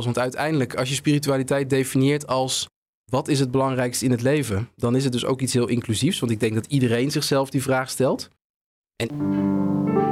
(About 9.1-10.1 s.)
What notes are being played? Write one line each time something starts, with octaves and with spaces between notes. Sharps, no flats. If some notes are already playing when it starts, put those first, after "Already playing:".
Already playing: D3
G2
G2
F3
D3
A2 A4
G4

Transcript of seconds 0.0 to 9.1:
Want uiteindelijk, als je spiritualiteit definieert als wat is het belangrijkste in het leven, dan is het dus ook iets heel inclusiefs. Want ik denk dat iedereen zichzelf die vraag stelt. En